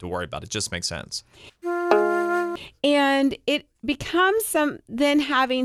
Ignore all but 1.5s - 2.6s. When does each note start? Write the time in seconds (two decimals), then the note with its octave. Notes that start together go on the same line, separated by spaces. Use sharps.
1.63 F4
1.91 G#3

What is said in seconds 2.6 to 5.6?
And it becomes some then having